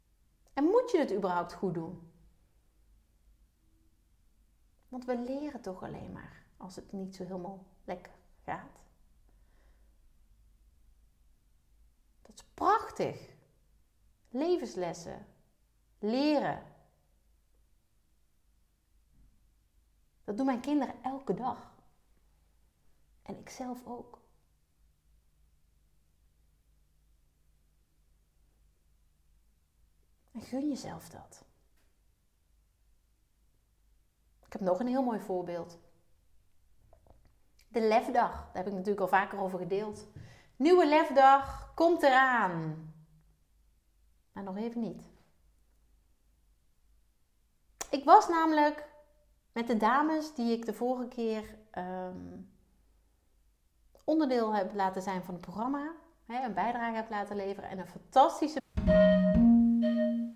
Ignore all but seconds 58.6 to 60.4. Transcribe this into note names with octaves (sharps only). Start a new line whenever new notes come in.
G#3
F#3 D#5
A#3
D#5